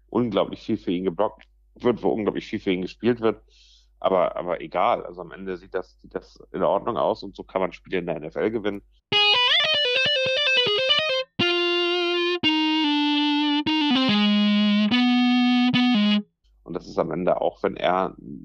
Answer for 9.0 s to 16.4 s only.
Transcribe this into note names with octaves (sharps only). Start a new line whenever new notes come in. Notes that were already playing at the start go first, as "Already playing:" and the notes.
G#4
B4
F5
D5
D#5
D5
B4
C5
D5
C5
C5
D5
C5
B4
G#4
C5
D5
D#5
C5
F4
D#4
D4
D#4
D4
B3
C4
G#3
B3
B3
G#3